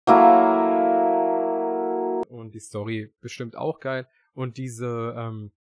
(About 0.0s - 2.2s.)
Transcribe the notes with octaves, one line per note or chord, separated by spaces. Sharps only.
F#3 A#3 E4 A4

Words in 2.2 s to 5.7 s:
und die Story bestimmt auch geil. Und diese ähm,